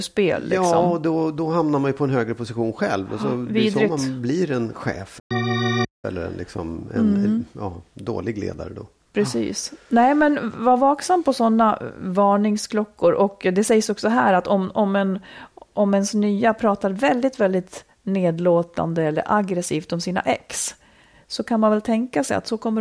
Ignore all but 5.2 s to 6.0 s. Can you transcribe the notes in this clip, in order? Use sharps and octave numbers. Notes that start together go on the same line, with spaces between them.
A#2 F#4 D6 A#6